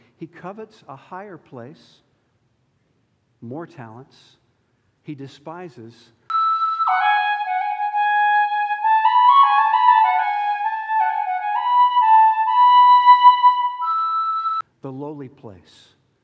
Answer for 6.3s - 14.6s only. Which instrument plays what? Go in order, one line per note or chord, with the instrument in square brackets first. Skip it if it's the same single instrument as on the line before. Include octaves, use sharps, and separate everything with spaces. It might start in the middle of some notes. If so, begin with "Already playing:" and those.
Already playing: [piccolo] E6
F#5
G#5
F#5
G#5
G#5
G#5
A5
B5
C#6
G#5
A5
B5
A5
F#5
G#5
A5
F#5
G#5
F#5
G#5
B5
A5
B5
E6